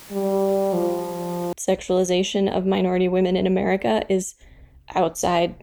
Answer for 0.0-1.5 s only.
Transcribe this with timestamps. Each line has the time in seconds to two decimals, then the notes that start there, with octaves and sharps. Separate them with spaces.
0.11 G3
0.73 F3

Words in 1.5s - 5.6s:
sexualization of minority women in America is outside